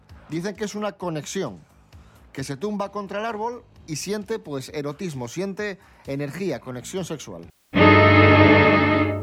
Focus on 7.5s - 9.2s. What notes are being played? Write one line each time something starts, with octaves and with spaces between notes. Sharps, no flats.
D2 G2 D4 D#4 G#4 A4